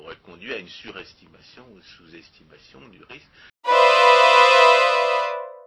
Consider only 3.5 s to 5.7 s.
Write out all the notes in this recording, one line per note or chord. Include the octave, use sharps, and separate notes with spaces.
B4 C5 D5 E5 F5 D#6